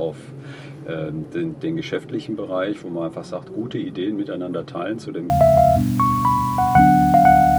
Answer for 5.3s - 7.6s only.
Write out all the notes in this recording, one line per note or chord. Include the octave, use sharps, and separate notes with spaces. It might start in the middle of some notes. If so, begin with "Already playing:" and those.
Already playing: E2 C#3 F3 G#3 C4 F5
E5
F5
B2 G3 B3 D4
C#6
B5
F#5
D3 F#3 B3 D4 F#5
F5
F#5